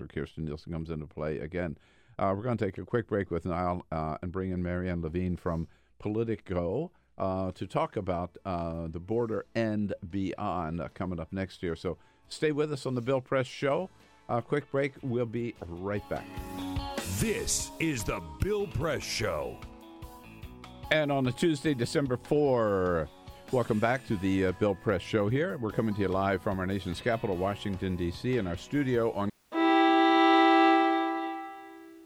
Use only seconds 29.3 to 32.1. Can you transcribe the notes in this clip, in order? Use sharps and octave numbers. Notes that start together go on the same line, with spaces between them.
E4 G4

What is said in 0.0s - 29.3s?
Kirstjen Nielsen comes into play again. Uh, we're going to take a quick break with Niall uh, and bring in Marianne Levine from Politico uh, to talk about uh, the border and beyond uh, coming up next year. So stay with us on the Bill Press Show. Uh, quick break. We'll be right back. This is the Bill Press Show. And on a Tuesday, December 4, welcome back to the uh, Bill Press Show here. We're coming to you live from our nation's capital, Washington, D.C., in our studio on